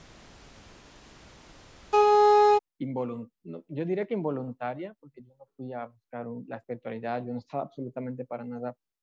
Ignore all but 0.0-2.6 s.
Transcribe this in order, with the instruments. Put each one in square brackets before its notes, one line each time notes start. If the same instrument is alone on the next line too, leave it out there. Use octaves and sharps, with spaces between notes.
[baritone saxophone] G#4